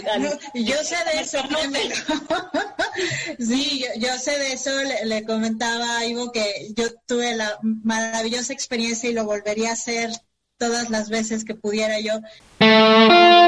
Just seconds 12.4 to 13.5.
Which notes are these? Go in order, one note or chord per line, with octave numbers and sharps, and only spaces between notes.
A3
F4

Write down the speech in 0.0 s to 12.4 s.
el no, yo sé de eso, sí, yo, yo, sé de eso, le, le, comentaba a Ivo que yo tuve la maravillosa experiencia y lo volvería a hacer todas las veces que pudiera yo,